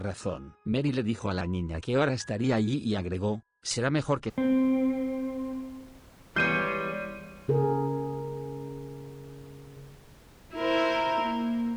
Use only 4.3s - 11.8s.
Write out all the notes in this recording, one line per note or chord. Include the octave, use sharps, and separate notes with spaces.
C4
E3 G3 G#3 B3 C#5 C6 G6 D#7
C#3 G#4 A#4
E4 A#4 C5
A#3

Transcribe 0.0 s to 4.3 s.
razón. Mary le dijo a la niña que ahora estaría allí y agregó, será mejor que